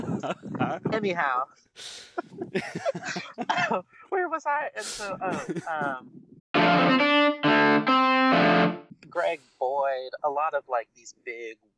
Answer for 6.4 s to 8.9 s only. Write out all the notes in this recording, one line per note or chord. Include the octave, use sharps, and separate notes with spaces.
D3 F3 A3 F4
F4
C4
C4
D4
D3 A3
C4
D3 F3 A3